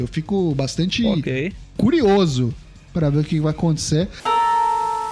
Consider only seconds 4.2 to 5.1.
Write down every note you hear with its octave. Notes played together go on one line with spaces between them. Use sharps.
A4 A#4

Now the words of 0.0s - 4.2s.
Eu fico bastante Ok. curioso pra ver o que vai acontecer.